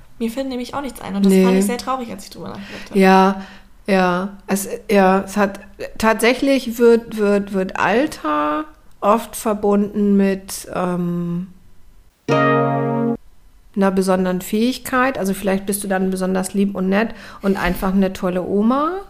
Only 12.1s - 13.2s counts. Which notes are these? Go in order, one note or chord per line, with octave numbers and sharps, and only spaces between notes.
C#3 A#3 C#4 A#4 D#5